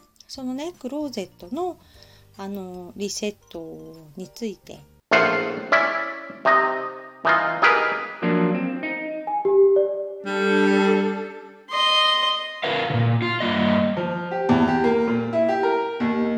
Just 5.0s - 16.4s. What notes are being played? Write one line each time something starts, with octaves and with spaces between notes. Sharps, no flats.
A#1 A2 F4 C5 F5 F#5
C#4 E4 D5 E5
C3 D#4 D#5
E3 D#4 F4
D#4 G4 G#4 A#4 B4
F3 F#3 A#3 D4
C4
D#4
G#5
G4
D5
G3 D4 A4
D#5 C6
F4 A#4 B4 F5
A#2 C#3
F4
G2 C#3 A#3 D#5
F3
G4
E2
G4
A#3
A#2
E4
G4
A#4
D#2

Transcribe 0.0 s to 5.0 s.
そのねクローゼットのあのリセットについて